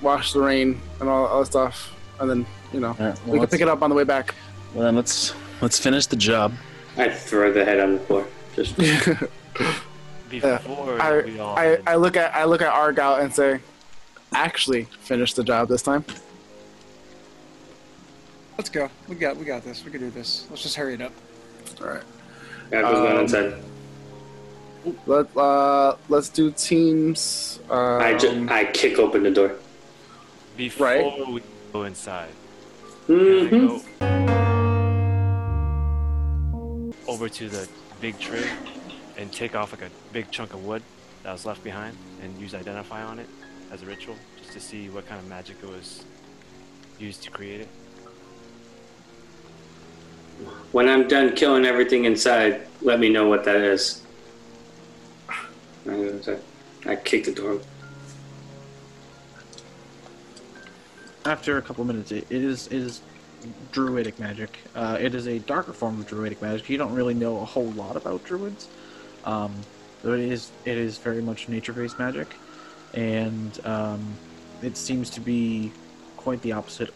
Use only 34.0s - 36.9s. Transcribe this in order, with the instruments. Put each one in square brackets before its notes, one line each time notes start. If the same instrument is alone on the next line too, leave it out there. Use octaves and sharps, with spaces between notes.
[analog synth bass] G2 [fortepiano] B3 C#4
[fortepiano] A#3
[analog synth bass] D2
A#3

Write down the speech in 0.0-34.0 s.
wash the rain and all all that stuff, and then you know All right, well, we can pick it up on the way back. Well, then let's let's finish the job. I throw the head on the floor. Just Before I, we all I, I look at I look at Argal and say, actually finish the job this time. Let's go. We got we got this. We can do this. Let's just hurry it up. All right. yeah, goes down Um, inside. Let uh let's do teams. Um, I just I kick open the door. before right. we go inside, can I hmm go